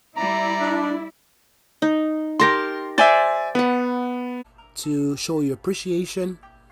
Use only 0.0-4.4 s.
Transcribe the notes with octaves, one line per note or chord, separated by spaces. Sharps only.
G3 E4 D5 A#5
D4
D#4
G4 A#4 A5 C6 A#6
C5 D5 E5 G#5 A6
B3 B4 F#5